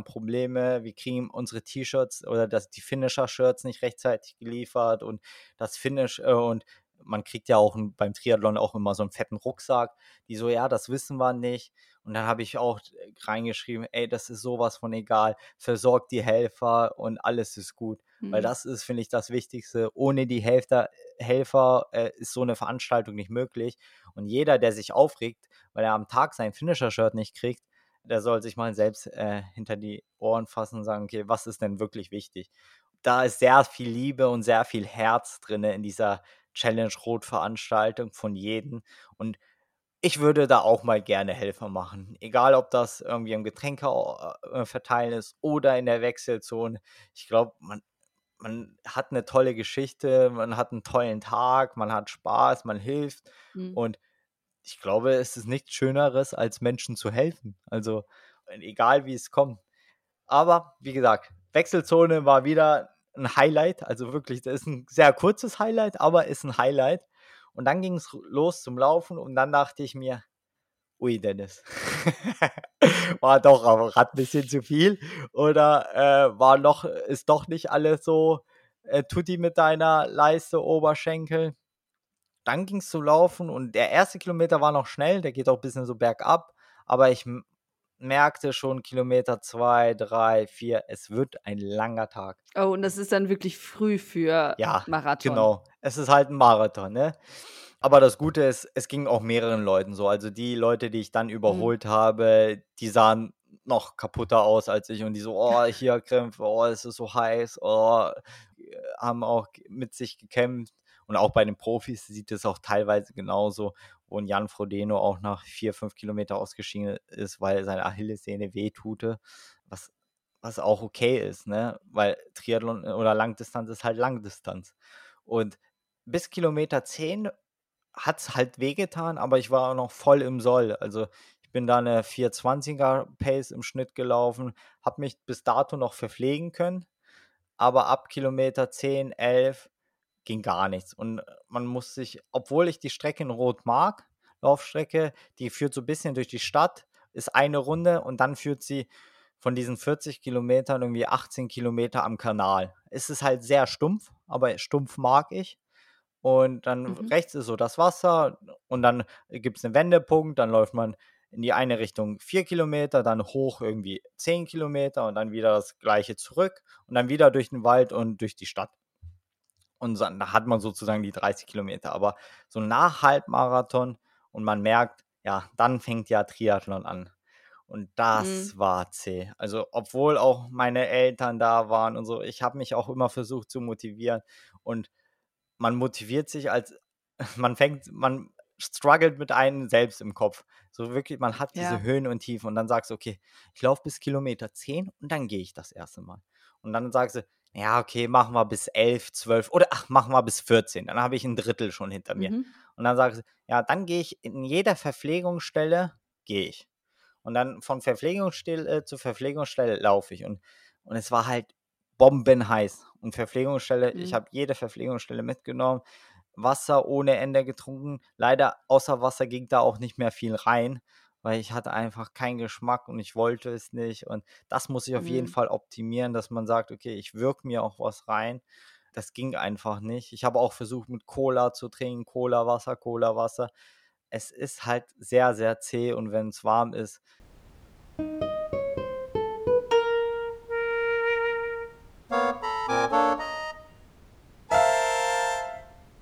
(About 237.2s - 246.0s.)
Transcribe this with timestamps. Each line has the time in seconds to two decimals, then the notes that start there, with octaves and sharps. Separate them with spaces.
237.99 D#4
238.21 D#5
238.53 C#5
238.77 C5
239.15 A4
239.47 B4
239.71 A#4
240.48 A#4
242.11 A#3 B3 C#5 F5
242.42 A4 A#5 B5
242.68 A#2 C4 A#4 G#5 D6
242.92 A#3 D4 A4 C#5
243.19 D#5 A#5
244.51 A#4 C5 E5 F5 A5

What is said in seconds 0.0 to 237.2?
Probleme, wir kriegen unsere T-Shirts oder das, die Finisher-Shirts nicht rechtzeitig geliefert und das Finish äh, und man kriegt ja auch beim Triathlon auch immer so einen fetten Rucksack. Die so, ja, das wissen wir nicht. Und dann habe ich auch äh, reingeschrieben, ey, das ist sowas von egal. Versorgt die Helfer und alles ist gut. Weil Mhm. das ist, finde ich, das Wichtigste. Ohne die Helfer, Helfer äh, ist so eine Veranstaltung nicht möglich. Und jeder, der sich aufregt, weil er am Tag sein Finisher-Shirt nicht kriegt, der soll sich mal selbst äh, hinter die Ohren fassen und sagen, okay, was ist denn wirklich wichtig? Da ist sehr viel Liebe und sehr viel Herz drin in dieser Challenge Rot Veranstaltung von jedem. Und ich würde da auch mal gerne Helfer machen. Egal, ob das irgendwie im Getränke äh, verteilen ist oder in der Wechselzone. Ich glaube, man, man hat eine tolle Geschichte, man hat einen tollen Tag, man hat Spaß, man hilft. Mhm. Und ich glaube, es ist nichts Schöneres, als Menschen zu helfen. Also, egal wie es kommt. Aber, wie gesagt, Wechselzone war wieder ein Highlight. Also wirklich, das ist ein sehr kurzes Highlight, aber ist ein Highlight. Und dann ging es los zum Laufen und dann dachte ich mir, ui, Dennis, war doch am Rad ein bisschen zu viel oder äh, war noch, ist doch nicht alles so äh, tutti mit deiner Leiste, Oberschenkel. Dann ging es zum Laufen und der erste Kilometer war noch schnell, der geht auch ein bisschen so bergab, aber ich merkte schon Kilometer zwei, drei, vier, es wird ein langer Tag. Oh, und das ist dann wirklich früh für Ja, Marathon. Genau. Es ist halt ein Marathon, ne? Aber das Gute ist, es ging auch mehreren Leuten so. Also die Leute, die ich dann überholt habe, die sahen noch kaputter aus als ich und die so, oh, hier Krämpfe, oh, es ist so heiß, oh, haben auch mit sich gekämpft. Und auch bei den Profis sieht es auch teilweise genauso, wo Jan Frodeno auch nach vier, fünf Kilometer ausgeschieden ist, weil seine Achillessehne wehtute, was, was auch okay ist, ne? Weil Triathlon oder Langdistanz ist halt Langdistanz. Und bis Kilometer 10 hat es halt wehgetan, aber ich war noch voll im Soll. Also ich bin da eine 420er Pace im Schnitt gelaufen, habe mich bis dato noch verpflegen können, aber ab Kilometer 10, 11 ging gar nichts. Und man muss sich, obwohl ich die Strecke in Rot mag, Laufstrecke, die führt so ein bisschen durch die Stadt, ist eine Runde und dann führt sie von diesen 40 Kilometern irgendwie 18 Kilometer am Kanal. Es ist halt sehr stumpf, aber stumpf mag ich. Und dann mhm. rechts ist so das Wasser und dann gibt es einen Wendepunkt, dann läuft man in die eine Richtung vier Kilometer, dann hoch irgendwie zehn Kilometer und dann wieder das gleiche zurück und dann wieder durch den Wald und durch die Stadt. Und dann hat man sozusagen die 30 Kilometer. Aber so nach Halbmarathon und man merkt, ja, dann fängt ja Triathlon an. Und das mhm. war zäh. Also, obwohl auch meine Eltern da waren und so, ich habe mich auch immer versucht zu motivieren. Und man motiviert sich als, man fängt, man struggelt mit einem selbst im Kopf. So wirklich, man hat diese ja. Höhen und Tiefen und dann sagst du, okay, ich laufe bis Kilometer 10 und dann gehe ich das erste Mal. Und dann sagst du, ja, okay, machen wir bis 11, 12 oder ach, machen wir bis 14. Dann habe ich ein Drittel schon hinter mir. Mhm. Und dann sagst du, ja, dann gehe ich in jeder Verpflegungsstelle, gehe ich. Und dann von Verpflegungsstelle zu Verpflegungsstelle laufe ich. Und, und es war halt bombenheiß. Und Verpflegungsstelle, mhm. ich habe jede Verpflegungsstelle mitgenommen. Wasser ohne Ende getrunken. Leider außer Wasser ging da auch nicht mehr viel rein, weil ich hatte einfach keinen Geschmack und ich wollte es nicht. Und das muss ich auf mhm. jeden Fall optimieren, dass man sagt, okay, ich wirke mir auch was rein. Das ging einfach nicht. Ich habe auch versucht, mit Cola zu trinken, Cola Wasser, Cola Wasser es ist halt sehr, sehr zäh und wenn es warm ist,